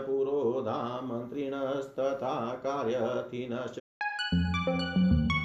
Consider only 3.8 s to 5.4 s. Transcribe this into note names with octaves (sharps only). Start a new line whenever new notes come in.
G#5
F#6
F2
D6
C4
F#6
F#2
D#2
C#6